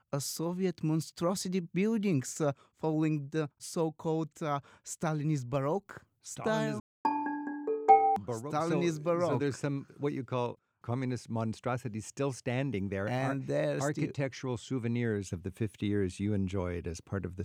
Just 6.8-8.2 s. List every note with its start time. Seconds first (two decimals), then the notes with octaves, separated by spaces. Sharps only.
7.05 D4 A5
7.26 D4
7.47 D4
7.67 A4
7.88 A4 G5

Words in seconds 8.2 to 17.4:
Stalinist Baroque. Stalinist so, Baroque. So there's some what you call communist monstrosities still standing there. And Ar- still- architectural souvenirs of the 50 years you enjoyed as part of the